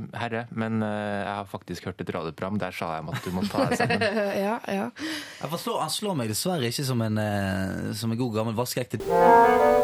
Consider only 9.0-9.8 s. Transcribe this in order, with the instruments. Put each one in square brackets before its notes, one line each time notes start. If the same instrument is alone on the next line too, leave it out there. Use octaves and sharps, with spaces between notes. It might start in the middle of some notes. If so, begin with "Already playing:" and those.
Already playing: [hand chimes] G4
[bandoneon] F3 [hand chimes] A#4
[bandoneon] B3
[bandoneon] A#3 [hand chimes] C4
[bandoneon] B3 [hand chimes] A4
[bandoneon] B3 [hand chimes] D5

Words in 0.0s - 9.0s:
herre, men eh, jeg har faktisk hørt et radioprogram. Der sa jeg at du må ta deg sammen. ja, ja. Jeg forstår, Han slår meg dessverre ikke som en, eh, som en god gammel vaskeekte